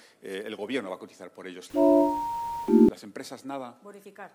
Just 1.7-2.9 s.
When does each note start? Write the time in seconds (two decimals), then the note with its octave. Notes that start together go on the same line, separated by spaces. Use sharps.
1.74 D4 F4 C#5 E5 A#5 B5
1.99 A#5
2.68 A3 A#3 D4 D#4 F4 G4